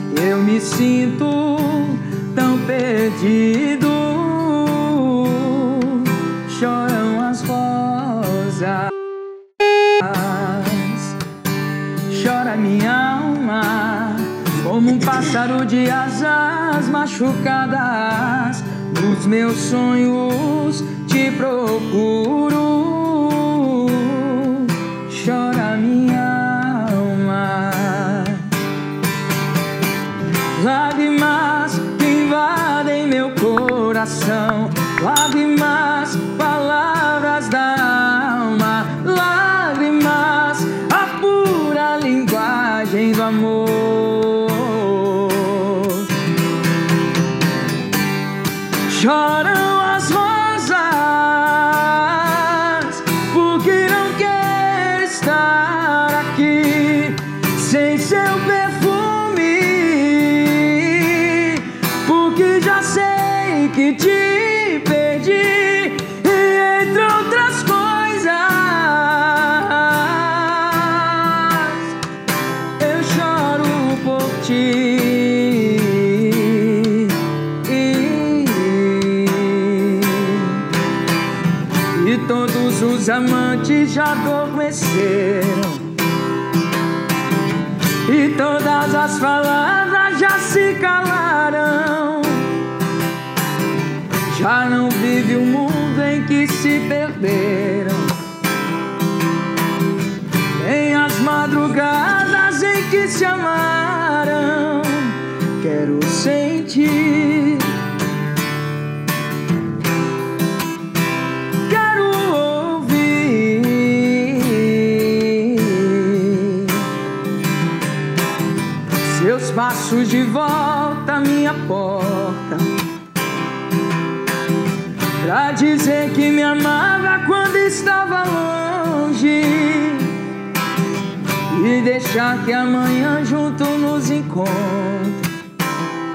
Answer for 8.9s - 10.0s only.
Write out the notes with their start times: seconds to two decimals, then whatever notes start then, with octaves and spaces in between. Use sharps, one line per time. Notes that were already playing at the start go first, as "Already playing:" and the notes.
Already playing: G4
9.60 G#4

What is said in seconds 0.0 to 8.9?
Eu me sinto tão perdido.